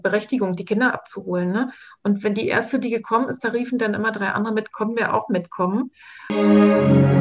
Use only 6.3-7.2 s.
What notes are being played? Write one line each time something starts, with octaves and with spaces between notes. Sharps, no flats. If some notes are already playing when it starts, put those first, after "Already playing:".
Already playing: G#3 D#4 G#4 C#5
F#2 C#3 F#3 C#4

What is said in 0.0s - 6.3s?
Berechtigung, die Kinder abzuholen. Ne? Und wenn die erste, die gekommen ist, da riefen dann immer drei andere mit, kommen wir auch mitkommen